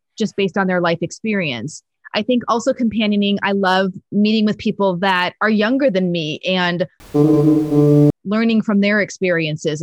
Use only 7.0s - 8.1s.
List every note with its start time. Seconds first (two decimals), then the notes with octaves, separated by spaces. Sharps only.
7.15 D3
7.23 D#3
7.32 D3
7.43 D#3
7.71 D3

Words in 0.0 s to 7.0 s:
just based on their life experience. I think also companioning, I love meeting with people that are younger than me and